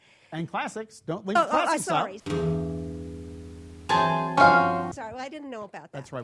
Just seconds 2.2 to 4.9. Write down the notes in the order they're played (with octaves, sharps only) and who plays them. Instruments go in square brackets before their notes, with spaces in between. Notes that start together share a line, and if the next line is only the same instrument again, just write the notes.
[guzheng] E2 G2
[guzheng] E3 F#3 C4 [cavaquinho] G#4 C5 A5
[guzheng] G2 F3 D4 [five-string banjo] C#4 F5 [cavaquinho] F#4 C5 G5